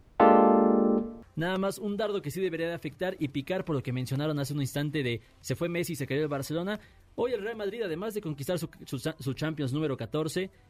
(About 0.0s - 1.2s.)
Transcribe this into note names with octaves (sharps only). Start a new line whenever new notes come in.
G#3 A#3 D4 F4 G4 A4